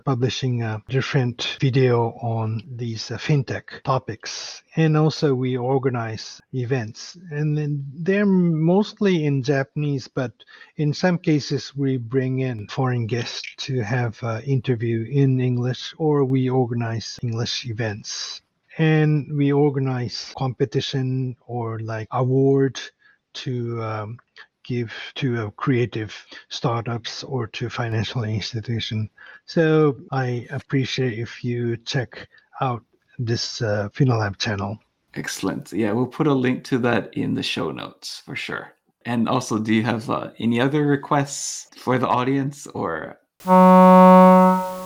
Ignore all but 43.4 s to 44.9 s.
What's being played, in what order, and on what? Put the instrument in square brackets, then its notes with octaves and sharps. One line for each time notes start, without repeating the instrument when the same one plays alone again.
[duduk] F#3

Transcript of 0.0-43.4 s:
publishing a different video on these uh, fintech topics. And also we organize events. And then they're mostly in Japanese, but in some cases we bring in foreign guests to have an interview in English or we organize English events. And we organize competition or like award to um, give to a creative startups or to financial institution. So I appreciate if you check out this uh, Finolab channel. Excellent. Yeah, we'll put a link to that in the show notes for sure. And also, do you have uh, any other requests for the audience or